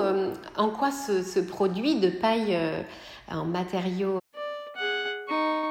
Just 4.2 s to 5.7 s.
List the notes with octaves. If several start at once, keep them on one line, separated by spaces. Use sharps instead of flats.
D5
G#4 F#5
D#4 C#6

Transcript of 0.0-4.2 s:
euh, en quoi ce, produit de paille euh, en matériaux